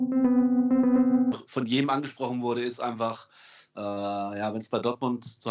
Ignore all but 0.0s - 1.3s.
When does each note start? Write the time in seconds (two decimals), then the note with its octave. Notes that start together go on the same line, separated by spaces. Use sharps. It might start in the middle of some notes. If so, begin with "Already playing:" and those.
Already playing: B3 C4
0.12 C4
0.24 B3
0.71 C4
0.83 B3
0.96 C4